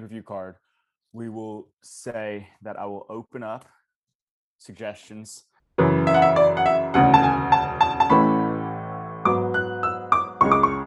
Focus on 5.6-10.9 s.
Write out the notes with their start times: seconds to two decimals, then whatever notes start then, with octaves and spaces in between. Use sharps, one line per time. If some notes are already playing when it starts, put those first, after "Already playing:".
5.78 F#2 C#3 E3
6.07 E5
6.14 F#5
6.22 E5
6.36 D5
6.57 F#5
6.66 E5
6.94 E1 D2 C#3 F#5
7.14 A5
7.23 G#5
7.52 A5
7.81 A5
8.00 A5
8.10 A1 A2 E3 A3 C#4 B5
9.25 G#2 F#3 B3 D6
9.54 F#6
9.83 E6
10.12 D6
10.41 C#2 C#3 G#3 C#6
10.52 D6
10.63 C#6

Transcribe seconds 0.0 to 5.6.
per view card, we will say that I will open up suggestions